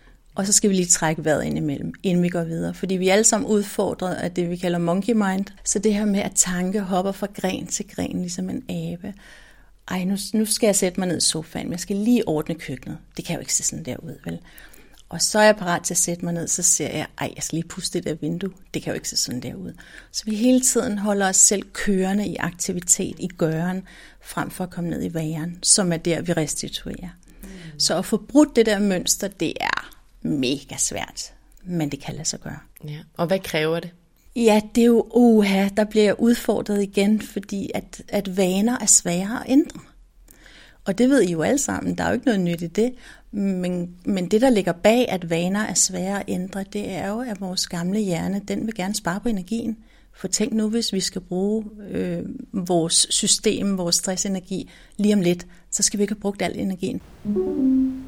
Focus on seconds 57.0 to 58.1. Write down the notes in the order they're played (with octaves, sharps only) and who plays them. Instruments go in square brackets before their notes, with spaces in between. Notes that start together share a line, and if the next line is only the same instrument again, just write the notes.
[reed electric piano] G#3
F#4
D4
C4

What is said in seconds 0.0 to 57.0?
Og så skal vi lige trække vejret ind imellem, inden vi går videre. Fordi vi er alle sammen udfordret af det, vi kalder monkey mind. Så det her med at tanke hopper fra gren til gren, ligesom en abe. Ej, nu, nu skal jeg sætte mig ned i sofaen, men jeg skal lige ordne køkkenet. Det kan jo ikke se sådan der ud, vel? Og så er jeg parat til at sætte mig ned, så ser jeg, ej, jeg skal lige puste det der vindue. Det kan jo ikke se sådan der ud. Så vi hele tiden holder os selv kørende i aktivitet, i gøren, frem for at komme ned i væren, som er der, vi restituerer. Mm. Så at få brudt det der mønster, det er mega svært, men det kan lade sig gøre. Ja. Og hvad kræver det? Ja, det er jo, uha, der bliver jeg udfordret igen, fordi at, at vaner er svære at ændre. Og det ved I jo alle sammen, der er jo ikke noget nyt i det. Men, men det, der ligger bag, at vaner er svære at ændre, det er jo, at vores gamle hjerne, den vil gerne spare på energien. For tænk nu, hvis vi skal bruge øh, vores system, vores stressenergi lige om lidt, så skal vi ikke have brugt al energien